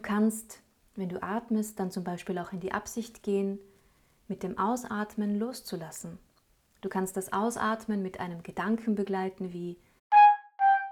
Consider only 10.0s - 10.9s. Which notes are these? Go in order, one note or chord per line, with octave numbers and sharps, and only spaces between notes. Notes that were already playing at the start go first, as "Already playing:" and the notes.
G#5
G5